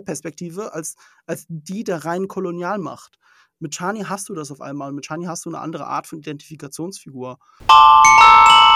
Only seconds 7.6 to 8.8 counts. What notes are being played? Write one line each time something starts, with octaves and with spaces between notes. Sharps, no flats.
A5 C6 D6
C#7
A#5 E6
E7 F#7